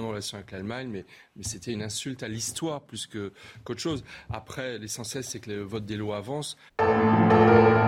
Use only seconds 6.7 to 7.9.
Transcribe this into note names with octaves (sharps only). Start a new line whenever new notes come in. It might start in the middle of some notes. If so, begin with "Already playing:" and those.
A1 A4
A2
F3
A1 A4
A1 A#4
A4
A2